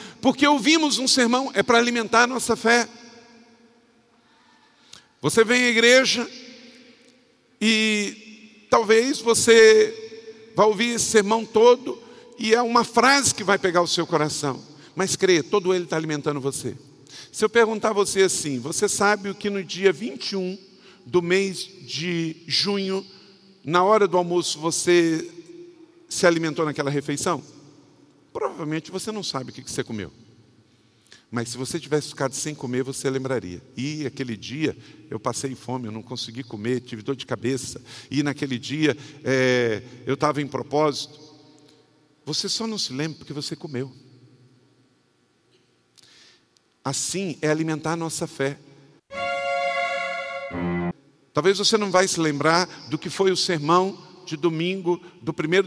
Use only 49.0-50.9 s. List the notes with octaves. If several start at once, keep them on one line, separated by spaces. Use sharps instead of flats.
C#5 F5
F2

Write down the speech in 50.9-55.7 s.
Talvez você não vai se lembrar do que foi o sermão de domingo, do primeiro